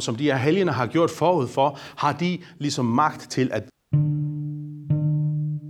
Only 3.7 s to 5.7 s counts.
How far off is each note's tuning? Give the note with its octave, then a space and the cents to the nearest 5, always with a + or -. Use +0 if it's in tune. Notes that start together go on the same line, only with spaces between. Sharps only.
D3 +25
D3 +45